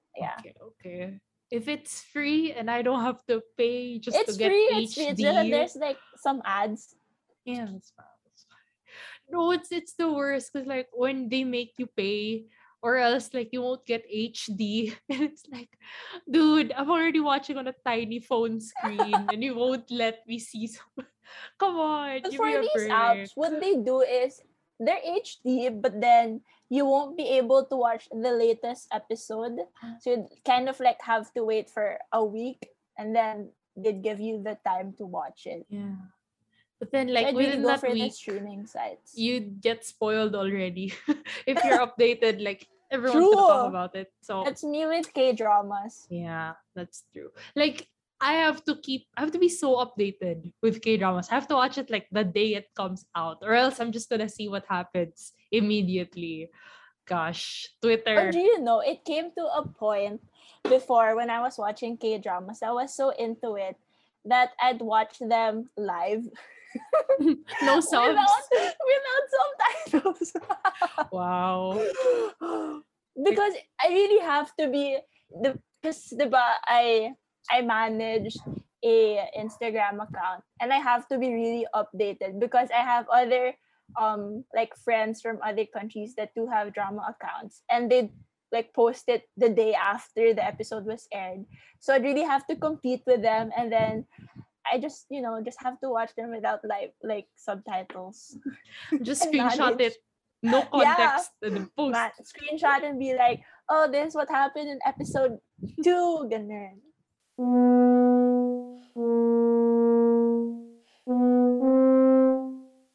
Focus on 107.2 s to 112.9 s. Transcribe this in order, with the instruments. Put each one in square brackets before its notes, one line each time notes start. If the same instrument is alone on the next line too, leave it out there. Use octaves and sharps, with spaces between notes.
[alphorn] B3
A#3
B3
C4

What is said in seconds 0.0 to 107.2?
Yeah. Okay, okay. If it's free and I don't have to pay just It's to get free. HD. It's free. It's that there's like some ads. Yeah, that's fine. Fine. No, it's it's the worst because like when they make you pay or else like you won't get HD. And it's like, dude, I'm already watching on a tiny phone screen and you won't let me see some come on. But give for me a these apps, what they do is they're HD, but then you won't be able to watch the latest episode. Ah. So you kind of like have to wait for a week and then they'd give you the time to watch it. Yeah. But then like I'd within go that week, streaming sites. you get spoiled already. if you're updated, like everyone's gonna talk about it. So That's me with K dramas. Yeah, that's true. Like I have to keep I have to be so updated with K dramas. I have to watch it like the day it comes out, or else I'm just gonna see what happens immediately. Gosh, Twitter. But do you know, it came to a point before when I was watching K dramas, I was so into it that I'd watch them live no subs. without, without subtitles. Wow. because I really have to be the because diba, I I manage a Instagram account and I have to be really updated because I have other um like friends from other countries that do have drama accounts and they like post it the day after the episode was aired. So I'd really have to compete with them and then I just, you know, just have to watch them without like like subtitles. Just screenshot manage. it. No context in the post. Ma- screenshot and be like, oh, this is what happened in episode two. Ganun.